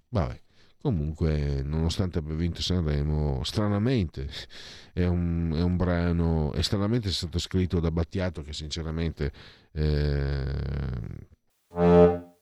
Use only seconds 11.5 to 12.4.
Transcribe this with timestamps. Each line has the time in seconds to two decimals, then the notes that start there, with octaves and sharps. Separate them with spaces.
11.73 F2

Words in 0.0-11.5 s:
Vabbè, Comunque, nonostante abbia vinto Sanremo, stranamente è un, è un brano, e stranamente è stato scritto da Battiato, che sinceramente eh,